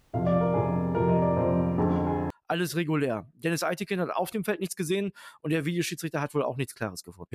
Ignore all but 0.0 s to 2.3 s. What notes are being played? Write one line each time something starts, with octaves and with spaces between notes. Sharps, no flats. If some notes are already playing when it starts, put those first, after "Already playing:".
F2 C3 F3 F5
D5
A#4
F2 C3 F3 G#4
F2 C3 F3 A#4
D#5
D5
F2 C3 F3 C5
F2 D3 G#3 C4
G#4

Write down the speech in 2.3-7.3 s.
alles regulär. Dennis Eitikin hat auf dem Feld nichts gesehen und der Videoschiedsrichter hat wohl auch nichts Klares gefunden.